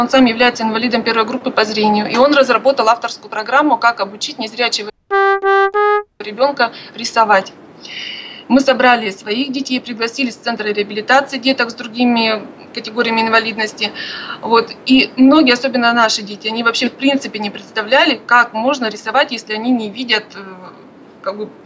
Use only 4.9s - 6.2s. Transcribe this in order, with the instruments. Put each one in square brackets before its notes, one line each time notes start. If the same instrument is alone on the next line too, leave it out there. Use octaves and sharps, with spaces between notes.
[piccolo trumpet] G4
G4
G#4